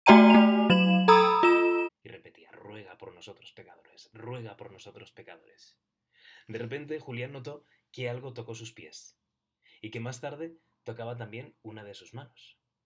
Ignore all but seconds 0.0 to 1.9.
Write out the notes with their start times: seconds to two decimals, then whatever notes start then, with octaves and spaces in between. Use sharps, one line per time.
0.06 A3 F#4 D5 G5 A#5 D#7
0.30 A3 F7
0.70 F#3 E7 F#7
1.08 A4 A#5 B5 D#6 E6
1.43 F4 E7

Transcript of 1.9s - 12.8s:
Y repetía, ruega por nosotros pecadores, ruega por nosotros pecadores. De repente Julián notó que algo tocó sus pies, y que más tarde tocaba también una de sus manos.